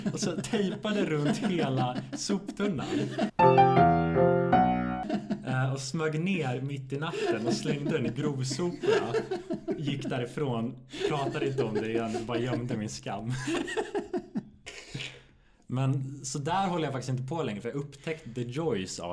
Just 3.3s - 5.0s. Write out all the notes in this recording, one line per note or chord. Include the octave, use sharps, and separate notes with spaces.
C3 F3 A5
G5
E2 F5
C3 F3
B1 F#5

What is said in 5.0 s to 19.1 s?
Eh, och smög ner mitt i natten och slängde den i grovsoporna. Gick därifrån, pratade inte om det igen, bara gömde min skam. Men så där håller jag faktiskt inte på längre för jag upptäckte the joys av